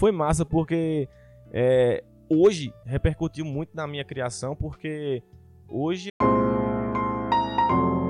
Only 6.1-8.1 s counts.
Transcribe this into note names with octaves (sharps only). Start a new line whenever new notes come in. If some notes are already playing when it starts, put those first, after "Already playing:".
C2 A#2 G#3 C4 C6
C6
A#5
A#5
F1 F2 C3 F#3 C6